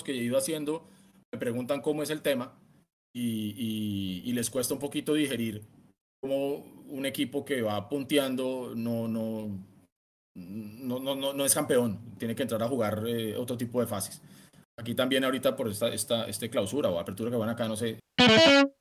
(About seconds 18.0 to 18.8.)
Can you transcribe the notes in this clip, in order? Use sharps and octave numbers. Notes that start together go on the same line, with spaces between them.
B3
A3
E4
C#4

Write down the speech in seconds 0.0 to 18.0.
que he ido haciendo me preguntan cómo es el tema, y, les cuesta un poquito digerir como un equipo que va punteando no, no, no, no, no es campeón, tiene que entrar a jugar eh, otro tipo de fases. Aquí también ahorita por esta, esta este clausura o apertura que van acá, no sé,